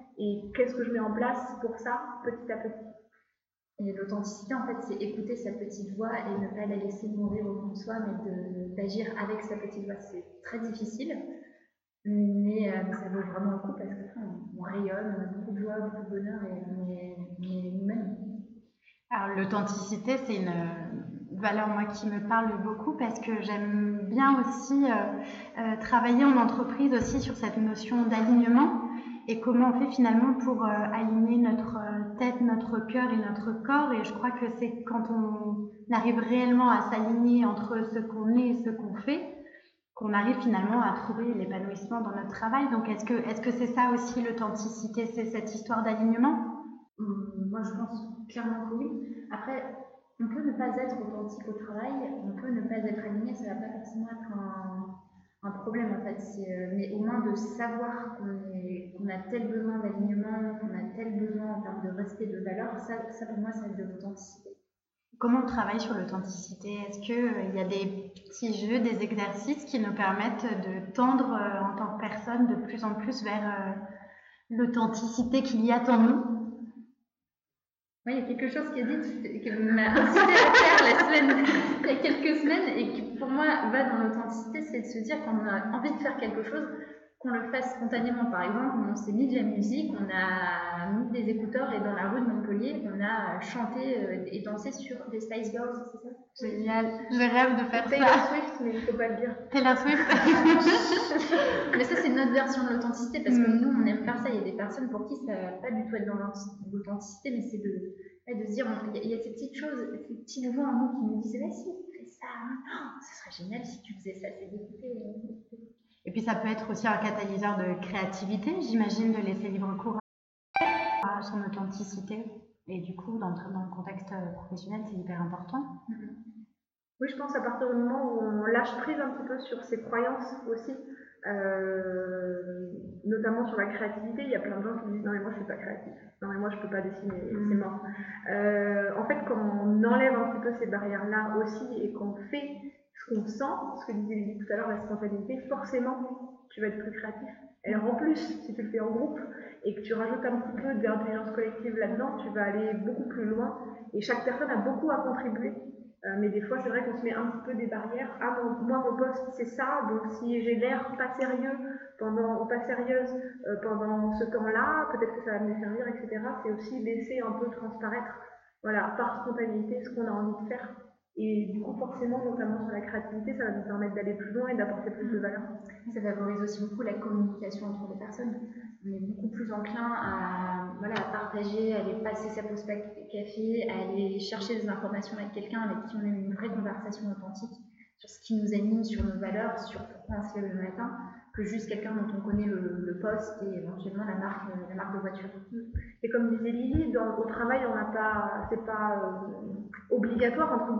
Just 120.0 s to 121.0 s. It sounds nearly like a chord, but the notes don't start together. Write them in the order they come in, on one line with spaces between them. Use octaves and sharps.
G5 E4 A5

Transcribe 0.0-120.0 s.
Et qu'est-ce que je mets en place pour ça petit à petit? Et l'authenticité, en fait, c'est écouter sa petite voix et ne pas la laisser mourir au fond de soi, mais d'agir avec sa petite voix. C'est très difficile, mais euh, ça vaut vraiment le coup parce qu'on on rayonne, on a beaucoup de joie, beaucoup de bonheur et on est, nous-mêmes. Alors, l'authenticité, c'est une valeur, moi, qui me parle beaucoup parce que j'aime bien aussi euh, euh, travailler en entreprise aussi sur cette notion d'alignement et comment on fait finalement pour euh, aligner notre euh, tête, notre cœur et notre corps. Et je crois que c'est quand on arrive réellement à s'aligner entre ce qu'on est et ce qu'on fait qu'on arrive finalement à trouver l'épanouissement dans notre travail. Donc est-ce que est-ce que c'est ça aussi l'authenticité, c'est cette histoire d'alignement? Moi je pense clairement que oui. Après, on peut ne pas être authentique au travail, on peut ne pas être aligné, ça va pas forcément être un problème en fait. Euh, mais au moins de savoir qu'on a tel besoin d'alignement, qu'on a tel besoin en termes de respect de valeur, ça, ça pour moi, c'est de l'authenticité. Comment on travaille sur l'authenticité? Est-ce qu'il euh, y a des petits jeux, des exercices qui nous permettent de tendre euh, en tant que personne de plus en plus vers l'authenticité qu'il y a en nous? Il y a quelque chose qui est dit qui m'a incité à faire la semaine, il y a quelques semaines et qui pour moi va dans l'authenticité, c'est de se dire qu'on a envie de faire quelque chose, qu'on le fasse spontanément. Par exemple, on s'est mis de la musique, on a mis des écouteurs et dans la rue de Montpellier, on a chanté euh, et dansé sur des Spice Girls, c'est ça? Génial, je rêve de faire Taylor Swift, mais il ne faut pas le dire. Taylor Swift Mais ça, c'est notre version de l'authenticité parce que mm. nous, on aime faire ça. Il y a des personnes pour qui ça va pas du tout être dans l'authenticité, mais c'est de, de se dire, il y, a ces petites choses, ces petits nouveaux en nous qui nous disent, vas-y, fais ça, hein. oh, ce serait génial si tu faisais ça, c'est d'écouter. Et puis ça peut être aussi un catalyseur de créativité, j'imagine, de laisser libre cours